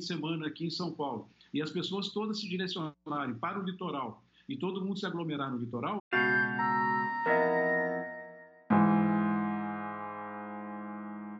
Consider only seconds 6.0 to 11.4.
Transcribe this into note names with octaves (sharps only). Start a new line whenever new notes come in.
C#2 B2 F#4 F5 G6 A6
A#5 E6
F2 E3 B3 A#4 D#5 A#6
G#2 E3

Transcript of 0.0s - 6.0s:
de semana aqui em São Paulo, e as pessoas todas se direcionarem para o litoral, e todo mundo se aglomerar no litoral,